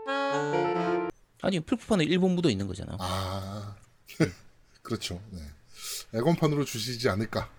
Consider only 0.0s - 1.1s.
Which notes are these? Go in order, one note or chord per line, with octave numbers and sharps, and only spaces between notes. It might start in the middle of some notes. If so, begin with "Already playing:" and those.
Already playing: A4
C#4
D3
F3 A#4
A4
F3 E4
F4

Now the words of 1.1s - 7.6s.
아니, 풀포판은 일본부도 있는 거잖아. 아, 그렇죠. 네. 액원판으로 주시지 않을까.